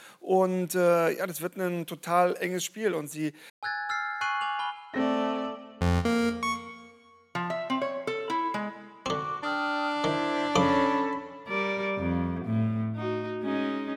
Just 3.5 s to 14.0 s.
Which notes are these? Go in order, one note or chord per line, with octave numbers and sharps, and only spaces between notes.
G#5 E6 F#6 G#6 A6
E6 F6 A6 C7
G#5 C#6 F#6 C7 D#7 F#7
G#5 D6 F7 F#7
G#5 B5 F6 G7
A3 C4 D5 A#6
F2
A#3
C#6
F3
E5
C4
C#5
A4
E4
G#3
D3 C4 F#4 C#6 D6
D4 G5 D#6 F6
D#3 E4 C5 A5
F2 C#3 C#4 A4 A5 B5 D6
G3 A#4 D5
F2
A2
D#4 F#4
G#3 C#4 D#4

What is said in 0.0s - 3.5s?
und äh, ja, das wird ein total enges Spiel und sie